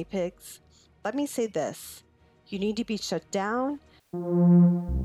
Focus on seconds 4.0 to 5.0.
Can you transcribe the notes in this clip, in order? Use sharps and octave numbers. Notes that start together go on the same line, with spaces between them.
F3
C2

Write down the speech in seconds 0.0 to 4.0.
pigs, let me say this you need to be shut down,